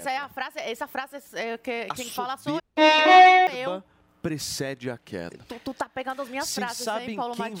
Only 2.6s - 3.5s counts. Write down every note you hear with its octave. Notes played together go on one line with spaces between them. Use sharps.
D#4
F#4